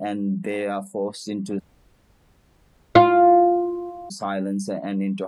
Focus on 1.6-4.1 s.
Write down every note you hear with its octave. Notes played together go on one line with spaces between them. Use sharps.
F4